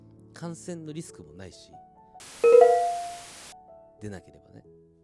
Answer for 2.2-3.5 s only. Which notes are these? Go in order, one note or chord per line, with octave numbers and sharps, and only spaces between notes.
A#4
B4
F5